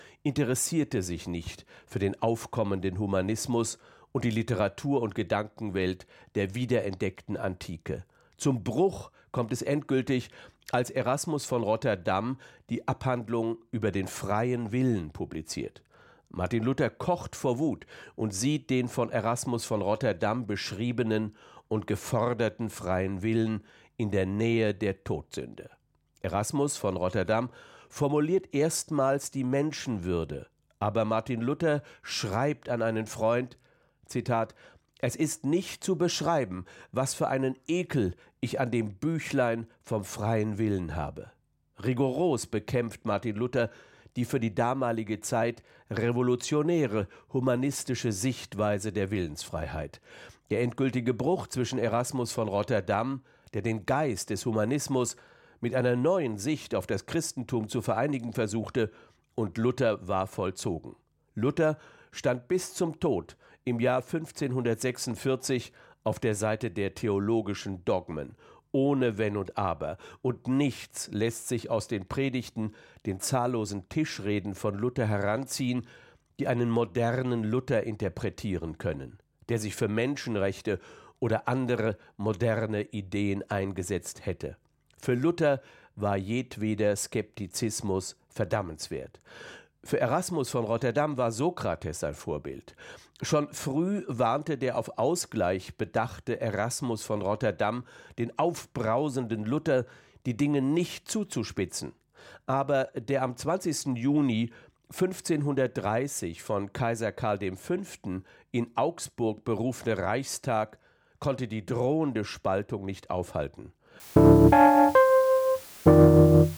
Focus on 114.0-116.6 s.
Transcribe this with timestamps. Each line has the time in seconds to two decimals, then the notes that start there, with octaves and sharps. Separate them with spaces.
114.16 D2 A2 F3 D4 E4 A4
114.52 D4 C#5 F5 G#5 A5
114.95 C5
115.86 F2 D#3 F4 D5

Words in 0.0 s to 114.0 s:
interessierte sich nicht für den aufkommenden Humanismus und die Literatur und Gedankenwelt der wiederentdeckten Antike. Zum Bruch kommt es endgültig, als Erasmus von Rotterdam die Abhandlung über den freien Willen publiziert. Martin Luther kocht vor Wut und sieht den von Erasmus von Rotterdam beschriebenen und geforderten freien Willen in der Nähe der Todsünde. Erasmus von Rotterdam formuliert erstmals die Menschenwürde, aber Martin Luther schreibt an einen Freund Zitat Es ist nicht zu beschreiben, was für einen Ekel ich an dem Büchlein vom freien Willen habe. Rigoros bekämpft Martin Luther die für die damalige Zeit revolutionäre humanistische Sichtweise der Willensfreiheit. Der endgültige Bruch zwischen Erasmus von Rotterdam, der den Geist des Humanismus mit einer neuen Sicht auf das Christentum zu vereinigen versuchte, und Luther war vollzogen. Luther stand bis zum Tod im Jahr 1546 auf der Seite der theologischen Dogmen ohne wenn und aber und nichts lässt sich aus den predigten den zahllosen tischreden von luther heranziehen die einen modernen luther interpretieren können der sich für menschenrechte oder andere moderne ideen eingesetzt hätte für luther war jedweder skeptizismus verdammenswert Für Erasmus von Rotterdam war Sokrates sein Vorbild. Schon früh warnte der auf Ausgleich bedachte Erasmus von Rotterdam den aufbrausenden Luther, die Dinge nicht zuzuspitzen. Aber der am 20. Juni 1530 von Kaiser Karl V. in Augsburg berufene Reichstag konnte die drohende Spaltung nicht aufhalten.